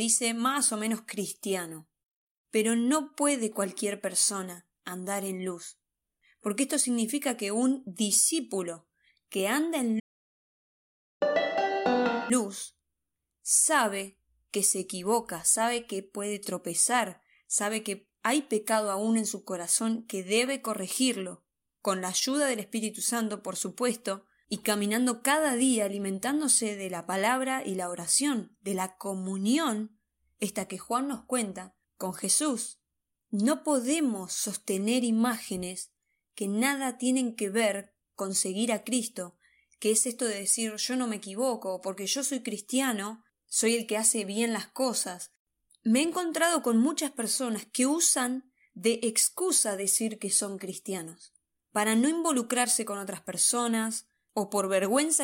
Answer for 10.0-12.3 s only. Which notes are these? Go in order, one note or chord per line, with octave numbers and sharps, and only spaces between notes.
D5
E5
G4
B3
A#3